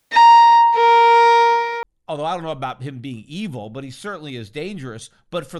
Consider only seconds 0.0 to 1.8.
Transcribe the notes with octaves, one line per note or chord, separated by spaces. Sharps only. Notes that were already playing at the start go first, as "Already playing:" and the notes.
A#5
A#4